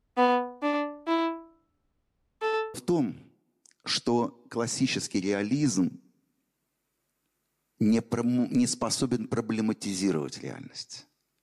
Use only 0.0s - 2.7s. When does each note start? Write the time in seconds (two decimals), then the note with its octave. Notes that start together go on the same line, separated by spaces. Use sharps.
0.17 B3
0.62 D4
1.08 E4
2.42 A4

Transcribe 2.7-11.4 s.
в том, что классический реализм не, не способен проблематизировать реальность.